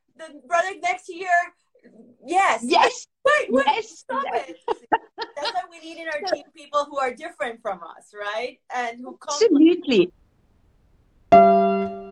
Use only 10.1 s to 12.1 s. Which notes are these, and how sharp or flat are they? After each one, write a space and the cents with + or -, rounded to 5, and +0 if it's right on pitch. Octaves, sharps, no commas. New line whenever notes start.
G3 +0 F5 -40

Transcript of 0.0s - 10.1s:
the project next year. Yes. Yes. Wait, wait, yes. stop it. That's what we need in our team people who are different from us, right? And who Absolutely.